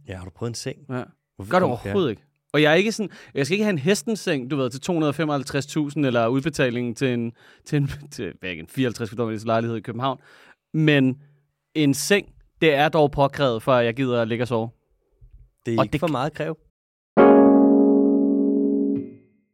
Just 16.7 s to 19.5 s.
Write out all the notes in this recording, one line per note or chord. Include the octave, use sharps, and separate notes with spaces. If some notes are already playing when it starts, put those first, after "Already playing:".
G#3 A#3 C#4 F#4 G#4